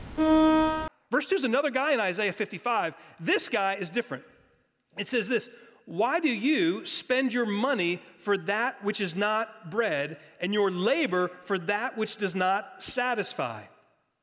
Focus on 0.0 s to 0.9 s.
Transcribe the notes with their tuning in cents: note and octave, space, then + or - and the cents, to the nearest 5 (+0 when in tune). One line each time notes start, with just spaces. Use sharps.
D#4 +15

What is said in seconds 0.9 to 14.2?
Verse 2 is another guy in Isaiah 55. This guy is different. It says this Why do you spend your money for that which is not bread, and your labor for that which does not satisfy?